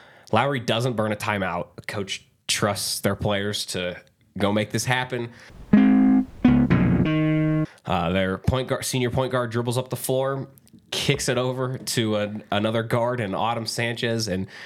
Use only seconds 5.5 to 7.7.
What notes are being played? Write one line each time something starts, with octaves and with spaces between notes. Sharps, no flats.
G#3 C4
C#2 B3
B1 F2 A#2 D3
D#3